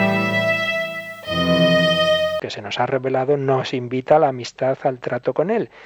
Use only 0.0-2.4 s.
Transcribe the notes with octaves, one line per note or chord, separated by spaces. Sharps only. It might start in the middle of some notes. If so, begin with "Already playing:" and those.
Already playing: A2 E3 G3 E5
F2 C3 E3 D#5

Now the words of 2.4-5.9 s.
que se nos ha revelado nos invita a la amistad, al trato con Él.